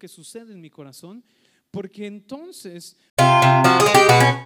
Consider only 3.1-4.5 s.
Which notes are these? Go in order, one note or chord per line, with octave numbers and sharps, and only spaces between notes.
C3 F4
C3
F3 F#4
G#4
G#3
G4
B2 F#4
C#4